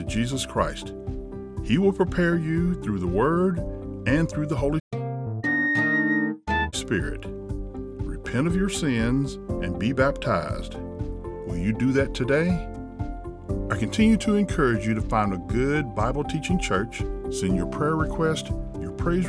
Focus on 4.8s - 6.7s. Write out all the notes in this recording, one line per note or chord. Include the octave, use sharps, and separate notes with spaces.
C3 A#3
A2
D#2 B3 D4 A#6
D#3 A3 D#4
D#2 G#3 B3 E4 A5